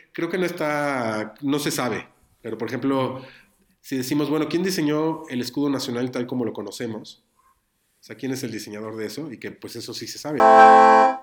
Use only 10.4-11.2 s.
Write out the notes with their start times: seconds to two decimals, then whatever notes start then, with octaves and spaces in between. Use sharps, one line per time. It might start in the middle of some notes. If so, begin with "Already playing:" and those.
Already playing: A3 C4 E4
10.58 G5